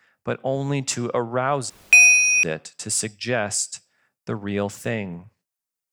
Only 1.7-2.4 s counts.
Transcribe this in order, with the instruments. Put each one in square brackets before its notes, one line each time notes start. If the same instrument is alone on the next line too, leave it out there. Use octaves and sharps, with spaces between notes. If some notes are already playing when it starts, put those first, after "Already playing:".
[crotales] D#7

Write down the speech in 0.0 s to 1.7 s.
but only to arouse